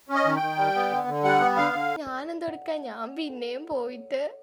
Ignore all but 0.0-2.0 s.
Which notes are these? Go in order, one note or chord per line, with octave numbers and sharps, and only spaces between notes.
C#4
D#5
D#3
D#3 G5
G3
B3
D3
D3
G3 F#5
B3
D3 F5
D3